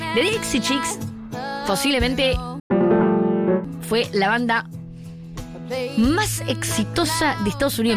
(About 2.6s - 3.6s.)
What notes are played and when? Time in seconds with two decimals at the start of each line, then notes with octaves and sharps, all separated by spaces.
2.70 F3 G3
2.80 F3 G3
2.90 G3 A3
3.00 F3 G3
3.47 F#3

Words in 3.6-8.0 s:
fue la banda más exitosa de Estados Unidos.